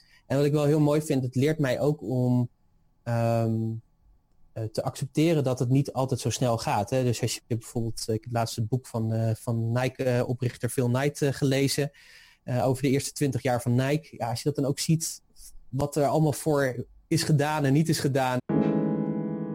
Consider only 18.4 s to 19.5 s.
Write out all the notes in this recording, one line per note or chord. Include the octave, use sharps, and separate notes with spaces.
D#3 E3 G#3 A3 C#4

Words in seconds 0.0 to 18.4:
En wat ik wel heel mooi vind, het leert mij ook om um, te accepteren dat het niet altijd zo snel gaat. Hè? Dus als je bijvoorbeeld, ik heb het laatste boek van, van Nike-oprichter Phil Knight gelezen. Uh, over de eerste twintig jaar van Nike. Ja, als je dat dan ook ziet, wat er allemaal voor is gedaan en niet is gedaan.